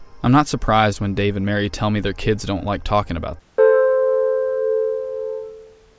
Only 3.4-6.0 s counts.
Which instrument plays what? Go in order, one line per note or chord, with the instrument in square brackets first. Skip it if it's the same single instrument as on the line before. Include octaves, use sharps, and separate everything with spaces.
[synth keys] A4 [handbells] C5